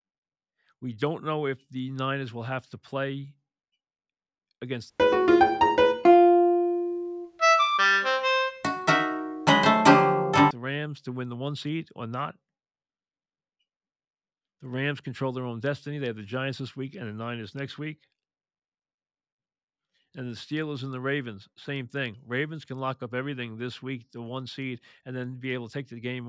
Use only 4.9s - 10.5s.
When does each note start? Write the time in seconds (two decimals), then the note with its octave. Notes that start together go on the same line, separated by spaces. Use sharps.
5.00 B4
5.12 F#4
5.28 F4
5.41 G5
5.61 A#5
5.78 B4
6.05 F4
7.42 E5
7.59 D6
7.78 G3
8.04 C4
8.22 C5
8.64 F#4
8.87 D#4 F#4 A#4 E5
9.47 F#3 G#3 B4 D#5
9.63 A3 C5
9.85 D3 F3 F#3 A#3 G4 C5
10.33 D3 G3 A4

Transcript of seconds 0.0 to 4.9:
We don't know if the Niners will have to play against